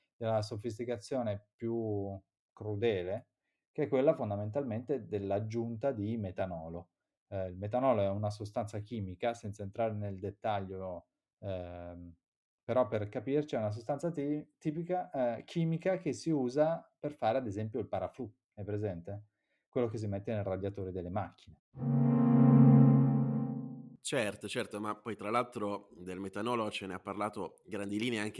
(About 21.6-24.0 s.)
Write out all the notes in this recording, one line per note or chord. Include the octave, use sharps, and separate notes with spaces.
C#3 E3 A3 A#3 C4